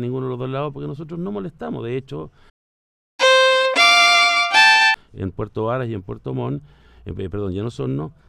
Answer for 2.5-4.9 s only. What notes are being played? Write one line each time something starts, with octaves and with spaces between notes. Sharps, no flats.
C5
F5 D6
G5 A5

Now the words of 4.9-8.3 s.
en Puerto Varas y en Puerto Montt, eh, perdón, ya no son, no,